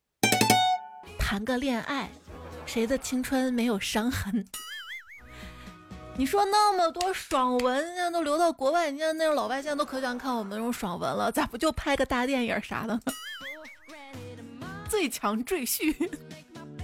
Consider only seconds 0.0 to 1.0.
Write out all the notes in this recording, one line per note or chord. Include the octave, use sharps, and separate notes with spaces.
G5
F#5
A5
F#5